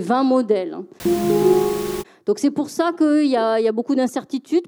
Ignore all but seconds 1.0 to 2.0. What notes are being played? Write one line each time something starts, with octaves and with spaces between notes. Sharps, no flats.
G#3 F4
D#3
G#4
F#4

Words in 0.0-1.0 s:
20 modèles.